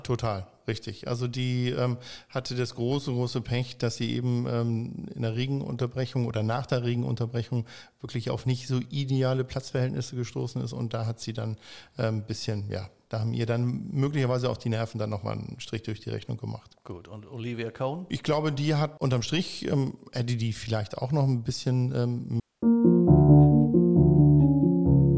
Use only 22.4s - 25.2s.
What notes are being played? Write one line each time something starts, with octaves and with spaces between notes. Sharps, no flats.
A#3
F3
D2
D3
A#3
F3
D2
D3
C#4
F3
C#2